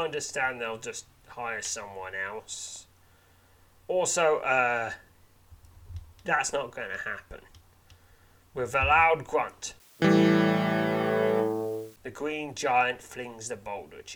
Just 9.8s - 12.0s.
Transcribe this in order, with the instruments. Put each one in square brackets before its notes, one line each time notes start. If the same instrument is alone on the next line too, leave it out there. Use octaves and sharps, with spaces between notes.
[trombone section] A2 [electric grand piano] E3 G3